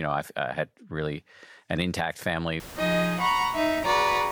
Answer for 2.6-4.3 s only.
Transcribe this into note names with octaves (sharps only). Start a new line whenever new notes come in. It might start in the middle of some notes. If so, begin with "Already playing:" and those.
F3 D#4 G#4 D#5
F#5 A#5 B5 C#6
D#4 E5
F#4 G#4 B4 D5 A#5